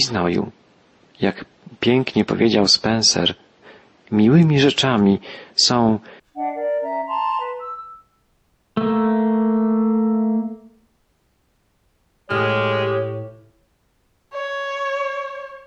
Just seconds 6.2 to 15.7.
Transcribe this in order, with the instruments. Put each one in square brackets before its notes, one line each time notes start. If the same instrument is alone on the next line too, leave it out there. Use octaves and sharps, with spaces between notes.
[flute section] D4 D#5 F#5
A#4 D5
C#4 E5 A#5
A5 A#5 C6
B4
E6
[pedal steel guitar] A3 A#3
[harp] A2 F6 [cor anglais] G#3 [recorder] G4 [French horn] C#5
[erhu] C#5